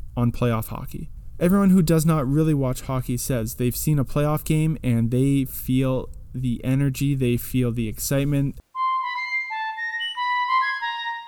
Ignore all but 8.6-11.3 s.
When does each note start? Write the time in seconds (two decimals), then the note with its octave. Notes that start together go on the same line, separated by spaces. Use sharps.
8.75 C6
9.02 B5
9.17 C7
9.50 A5
9.77 A#6
10.00 F#7
10.16 B5
10.48 C6
10.62 G#6
10.81 A#5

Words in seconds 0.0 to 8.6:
on playoff hockey. Everyone who does not really watch hockey says they've seen a playoff game and they feel the energy, they feel the excitement.